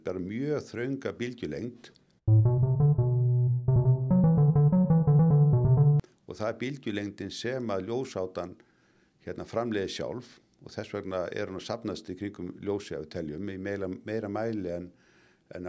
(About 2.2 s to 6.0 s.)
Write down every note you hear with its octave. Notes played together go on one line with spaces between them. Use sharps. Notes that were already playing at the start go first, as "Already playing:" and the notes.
A2
B2
C3
D3
B2
C3
B2
C3
F#3
E3
D3
D3
F#3
E3
D3
E3
D3
B2
C3
D3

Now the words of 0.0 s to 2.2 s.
bara mjög þraunga bílgjulengt